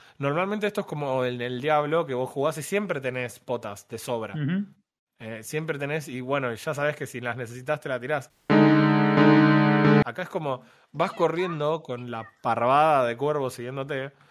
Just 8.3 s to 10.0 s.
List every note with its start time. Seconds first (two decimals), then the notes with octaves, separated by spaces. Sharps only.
8.50 D3 G#3 D#4
9.17 D3 G#3 D#4
9.84 D3 G#3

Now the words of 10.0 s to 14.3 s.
Acá es como vas corriendo con la parvada de cuervo siguiéndote,